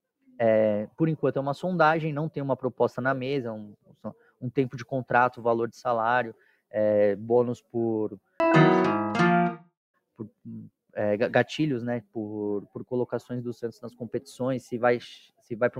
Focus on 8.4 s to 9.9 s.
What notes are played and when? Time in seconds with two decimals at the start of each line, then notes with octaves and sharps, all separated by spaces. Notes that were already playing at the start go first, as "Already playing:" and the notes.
Already playing: E4
8.54 D#3 F#3 B3
8.84 G#2
9.15 F3 A#3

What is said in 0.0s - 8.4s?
é, por enquanto é uma sondagem, não tem uma proposta na mesa, um, um tempo de contrato, valor de salário, é, bônus por,